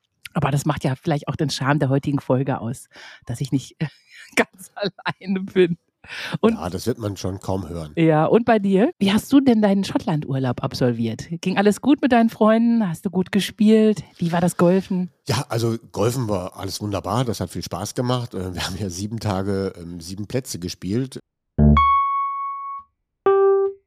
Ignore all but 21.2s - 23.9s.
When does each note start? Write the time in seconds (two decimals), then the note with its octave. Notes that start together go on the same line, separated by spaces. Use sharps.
21.59 D2
21.77 C#6
23.26 G4